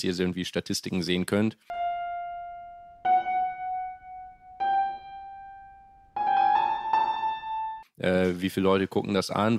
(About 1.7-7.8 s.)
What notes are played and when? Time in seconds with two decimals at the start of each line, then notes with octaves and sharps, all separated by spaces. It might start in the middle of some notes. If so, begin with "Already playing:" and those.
Already playing: F5
3.05 F#5
4.60 G5
6.16 G#5
6.27 G5
6.37 G#5
6.55 A5
6.93 A5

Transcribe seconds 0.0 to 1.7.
ihr irgendwie Statistiken sehen könnt.